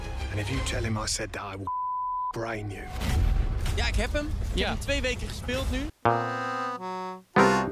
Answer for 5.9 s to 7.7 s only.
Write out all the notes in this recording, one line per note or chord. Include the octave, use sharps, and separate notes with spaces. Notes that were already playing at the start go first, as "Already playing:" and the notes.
A#2 B3 C4
F#3
C2 B3 C4 F4 F#4 A#4 A5